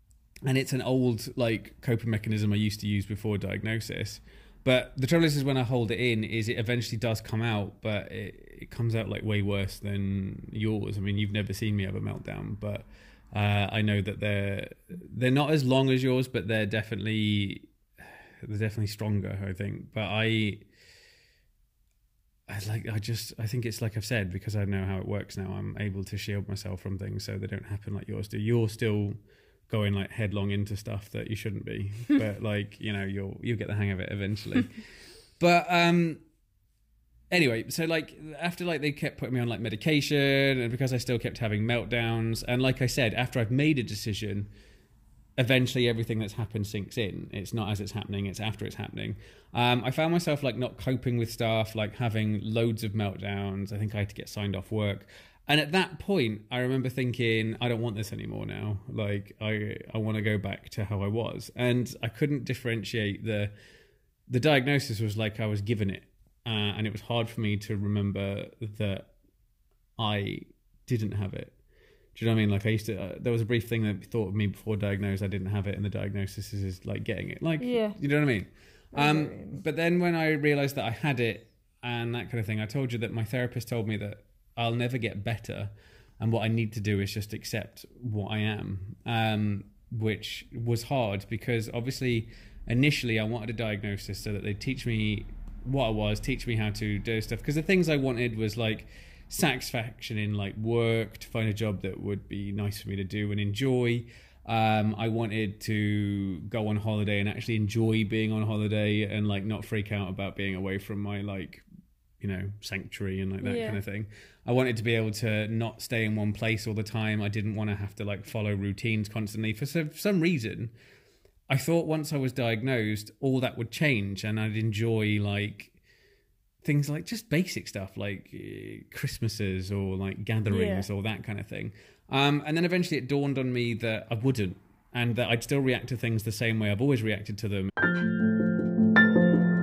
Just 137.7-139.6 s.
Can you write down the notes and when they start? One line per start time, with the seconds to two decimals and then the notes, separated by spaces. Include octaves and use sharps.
137.77 G6
137.82 F3 F6 A6
138.01 A2
138.20 A2
138.40 F3
138.59 F3
138.78 A2
138.96 A2 F6 A6
139.16 F3
139.33 F3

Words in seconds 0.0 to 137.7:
and it's an old like coping mechanism I used to use before diagnosis. But the trouble is, is when I hold it in, is it eventually does come out, but it, it comes out like way worse than yours. I mean, you've never seen me have a meltdown, but uh, I know that they're they're not as long as yours, but they're definitely they're definitely stronger. I think, but I. I like I just I think it's like I've said because I know how it works now. I'm able to shield myself from things so they don't happen like yours do. You're still going like headlong into stuff that you shouldn't be, but like you know you'll you'll get the hang of it eventually. but um, anyway, so like after like they kept putting me on like medication, and because I still kept having meltdowns, and like I said, after I've made a decision, eventually everything that's happened sinks in. It's not as it's happening; it's after it's happening. Um, I found myself like not coping with stuff, like having loads of meltdowns. I think I had to get signed off work. And at that point, I remember thinking, I don't want this anymore now. Like, I I want to go back to how I was, and I couldn't differentiate the the diagnosis was like I was given it, uh, and it was hard for me to remember that I didn't have it. Do you know what I mean? Like I used to, uh, there was a brief thing that thought of me before diagnosed. I didn't have it, and the diagnosis is, is like getting it. Like, Yeah. you know what I mean? I know what you Um, but then when I realized that I had it and that kind of thing, I told you that my therapist told me that I'll never get better, and what I need to do is just accept what I am, um, which was hard because obviously initially I wanted a diagnosis so that they'd teach me what I was, teach me how to do stuff. Because the things I wanted was like satisfaction in like work, to find a job that would be nice for me to do and enjoy. Um, I wanted to go on holiday and actually enjoy being on holiday and like not freak out about being away from my like you know sanctuary and like that Yeah. kind of thing. I wanted to be able to not stay in one place all the time. I didn't want to have to like follow routines constantly for some, for some reason. I thought once I was diagnosed, all that would change and I'd enjoy like things like just basic stuff like uh, Christmases or like gatherings Yeah. or that kind of thing. Um, and then eventually it dawned on me that I wouldn't and that I'd still react to things the same way I've always reacted to them.